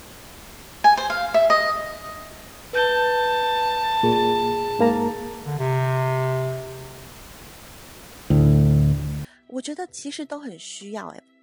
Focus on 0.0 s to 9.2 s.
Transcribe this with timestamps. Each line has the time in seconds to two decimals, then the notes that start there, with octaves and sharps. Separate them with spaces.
0.84 G#5
0.97 C5
1.10 F5
1.34 E5
1.50 D#5
2.73 B4 A5 G6 G7
4.03 A#2 G#4
4.79 G#2 A#3 A#5
5.46 D3
5.59 C3
8.30 D2 A2